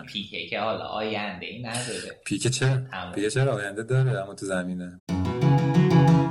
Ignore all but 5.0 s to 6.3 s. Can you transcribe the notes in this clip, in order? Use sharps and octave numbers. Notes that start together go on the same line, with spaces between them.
F#2
B2
C#3 E3
C#3 E3
D3 F#3
C#3 E3
C#3 E3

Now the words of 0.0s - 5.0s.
پیکه که حالا آینده ای نداره. پیکه چه؟ پیکه چرا آینده داره؟ اما تو زمینه.